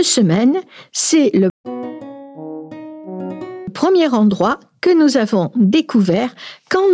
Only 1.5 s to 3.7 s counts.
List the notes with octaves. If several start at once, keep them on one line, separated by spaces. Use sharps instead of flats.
B3 F#4
D#4
C#4
D#3
D#4
F#3
C#4
D#4
F#4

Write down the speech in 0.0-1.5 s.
semaines, c'est le